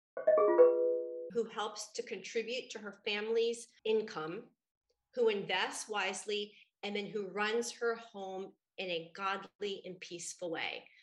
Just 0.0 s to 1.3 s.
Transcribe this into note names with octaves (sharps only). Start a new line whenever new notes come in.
C#5
D#5
G#4
F4
B4